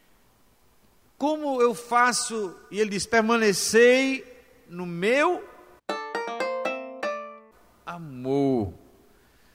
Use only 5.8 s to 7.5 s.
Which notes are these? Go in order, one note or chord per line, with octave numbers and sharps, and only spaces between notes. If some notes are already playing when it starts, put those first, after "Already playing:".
D4 A4
A#4
A#3
C5
C4 E5
A3 D5